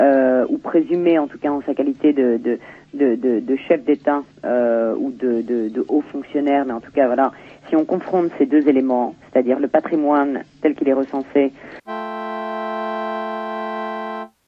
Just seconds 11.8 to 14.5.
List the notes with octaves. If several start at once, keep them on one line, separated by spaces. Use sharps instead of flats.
A3 F4 E5 G5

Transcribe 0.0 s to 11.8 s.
ou présumées, en tout cas en sa qualité de, de, de, chef d'État ou de haut fonctionnaire, mais en tout cas, voilà, si on confronte ces deux éléments, c'est-à-dire le patrimoine tel qu'il est recensé